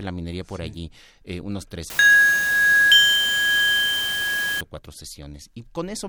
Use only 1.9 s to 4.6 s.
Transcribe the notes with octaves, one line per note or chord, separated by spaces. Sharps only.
G#6
G7